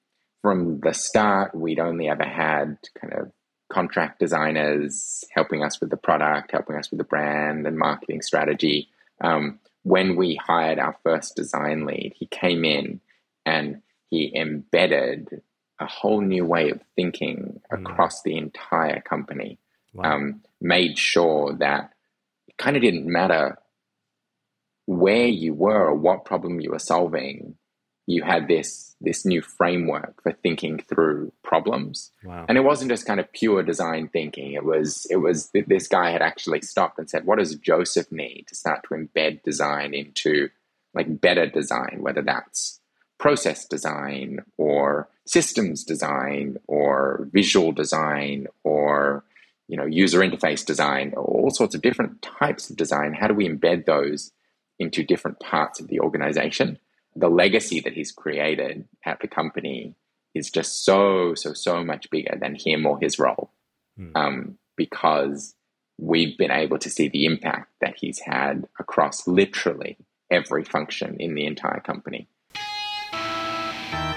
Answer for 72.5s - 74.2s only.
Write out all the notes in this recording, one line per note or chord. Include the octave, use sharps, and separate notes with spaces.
G#4
D#2 A2 E4
D#2 E4 G5 A5